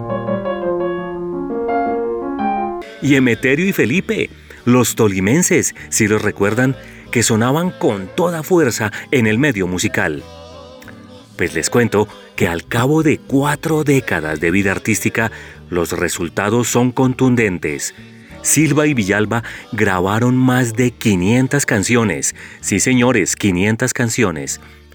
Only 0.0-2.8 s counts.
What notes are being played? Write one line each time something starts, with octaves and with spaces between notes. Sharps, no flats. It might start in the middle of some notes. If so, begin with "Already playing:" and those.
Already playing: A#2
G3 C#5
G3 C#5
F4 C#5
F3 C5
F3 C#5
F3
F3
C#4
A#3
C#4 F5
A#3
F4
C#4
G#3 G5
F4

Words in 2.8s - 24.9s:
y Emeterio y Felipe, los tolimenses, si los recuerdan, que sonaban con toda fuerza en el medio musical. Pues les cuento que al cabo de cuatro décadas de vida artística, los resultados son contundentes. Silva y Villalba grabaron más de 500 canciones, sí señores, 500 canciones.